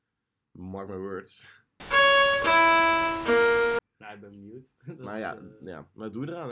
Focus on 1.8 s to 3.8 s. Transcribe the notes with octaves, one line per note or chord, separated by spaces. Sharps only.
C#5
E4
A#3